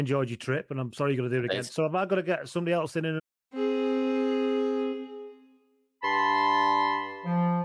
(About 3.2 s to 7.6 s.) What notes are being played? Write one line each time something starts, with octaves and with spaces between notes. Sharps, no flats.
C4 G#4
G2 A5 B5 C6
F3